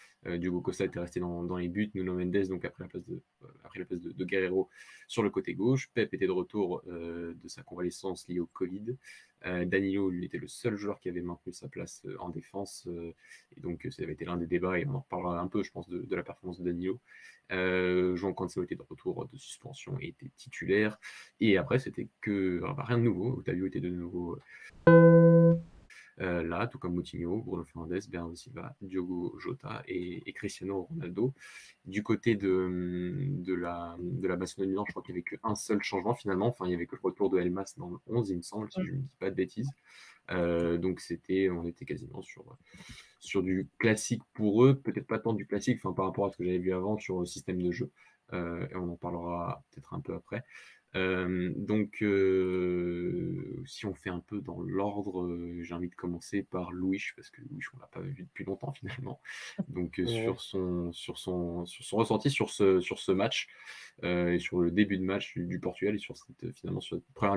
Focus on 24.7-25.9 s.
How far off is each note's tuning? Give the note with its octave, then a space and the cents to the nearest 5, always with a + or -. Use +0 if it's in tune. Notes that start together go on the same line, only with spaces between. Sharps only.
E3 +5 B4 +40